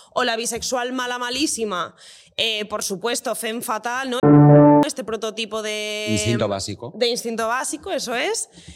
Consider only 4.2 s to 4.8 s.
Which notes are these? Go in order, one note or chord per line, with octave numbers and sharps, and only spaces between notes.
D3
D4